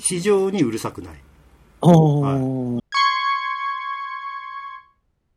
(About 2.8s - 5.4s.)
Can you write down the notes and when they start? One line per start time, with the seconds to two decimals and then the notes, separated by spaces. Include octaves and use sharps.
2.92 C6 C#6 G#6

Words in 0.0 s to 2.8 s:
非常にうるさくない。ああ、